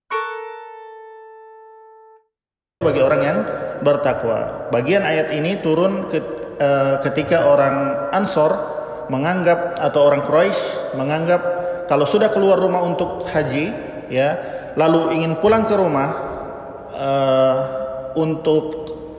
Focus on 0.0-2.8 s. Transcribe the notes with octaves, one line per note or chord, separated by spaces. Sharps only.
A4 A#4 C#6 F#6